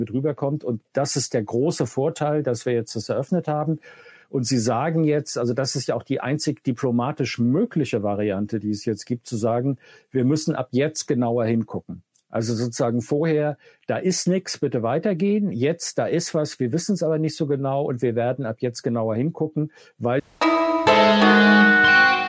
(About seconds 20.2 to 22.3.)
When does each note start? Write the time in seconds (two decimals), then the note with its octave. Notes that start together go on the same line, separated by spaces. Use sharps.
20.41 D#4 E4
20.87 G#3 A4 C5 E5
21.22 D#3 F#4
21.84 G5 C6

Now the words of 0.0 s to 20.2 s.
mit rüberkommt. Und das ist der große Vorteil, dass wir jetzt das eröffnet haben. Und Sie sagen jetzt, also das ist ja auch die einzig diplomatisch mögliche Variante, die es jetzt gibt, zu sagen, wir müssen ab jetzt genauer hingucken. Also sozusagen vorher, da ist nichts, bitte weitergehen. Jetzt, da ist was, wir wissen es aber nicht so genau und wir werden ab jetzt genauer hingucken, weil